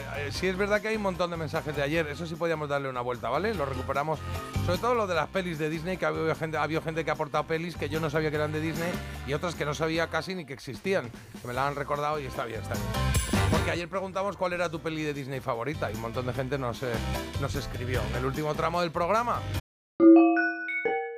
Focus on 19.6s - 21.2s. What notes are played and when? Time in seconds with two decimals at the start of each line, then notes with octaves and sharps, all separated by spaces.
20.00 E4
20.16 F5
20.37 F#6
20.68 C#7
20.85 A#4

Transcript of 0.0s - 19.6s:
eh, sí es verdad que hay un montón de mensajes de ayer. Eso sí podíamos darle una vuelta, ¿vale? Lo recuperamos. Sobre todo lo de las pelis de Disney, que había gente, había gente que ha aportado pelis que yo no sabía que eran de Disney y otras que no sabía casi ni que existían. Que me la han recordado y está bien, está bien. Ayer preguntamos cuál era tu peli de Disney favorita y un montón de gente nos, eh, nos escribió el último tramo del programa.